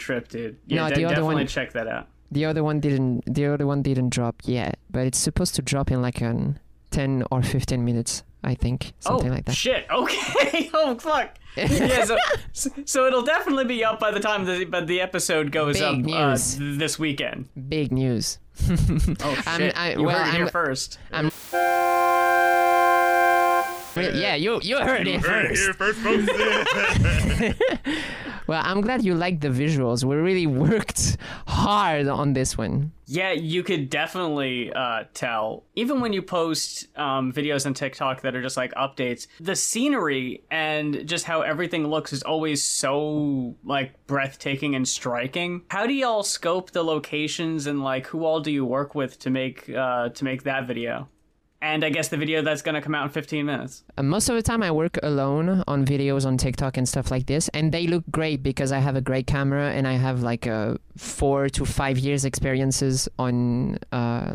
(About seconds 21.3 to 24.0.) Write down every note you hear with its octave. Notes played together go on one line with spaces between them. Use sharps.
F4 C5 G5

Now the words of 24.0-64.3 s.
re- yeah, you you heard it Heard it first. here first, folks. Well, I'm glad you liked the visuals. We really worked hard on this one. Yeah, you could definitely uh, tell. Even when you post um, videos on TikTok that are just like updates, the scenery and just how everything looks is always so like breathtaking and striking. How do y'all scope the locations and like who all do you work with to make uh, to make that video? And I guess the video that's gonna come out in 15 minutes. Uh, most of the time, I work alone on videos on TikTok and stuff like this, and they look great because I have a great camera and I have like a four to five years experiences on uh,